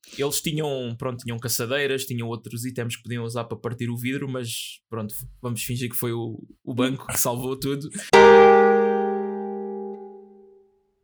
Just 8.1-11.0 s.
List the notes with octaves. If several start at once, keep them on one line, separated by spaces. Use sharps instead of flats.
G#3 G4 A#4